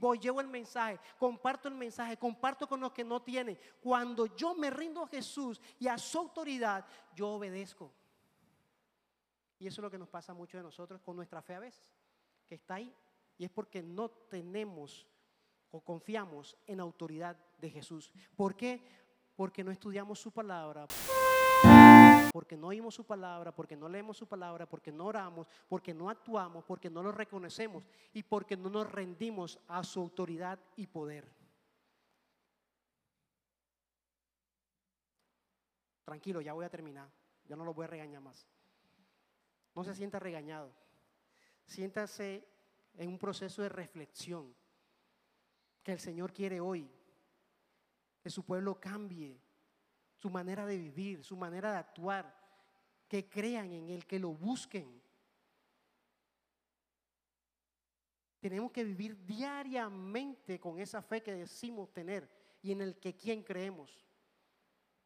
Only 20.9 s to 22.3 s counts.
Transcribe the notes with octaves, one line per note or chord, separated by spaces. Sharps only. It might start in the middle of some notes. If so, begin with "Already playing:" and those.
C5
A#2 D4